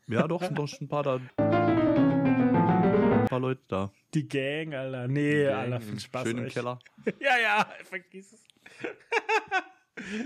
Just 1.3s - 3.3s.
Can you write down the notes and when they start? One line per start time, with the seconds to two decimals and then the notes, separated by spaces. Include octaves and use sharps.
1.38 A2 E3 D4
1.52 F4
1.68 B2 E4
1.77 D#4
1.87 D4
1.96 C3 E3 C#4
2.11 C#4
2.24 B2 C4
2.40 B3
2.54 A2 E3 F3
2.69 F#3
2.83 B2 G3
2.93 G#3
3.02 A#3
3.11 A2 B3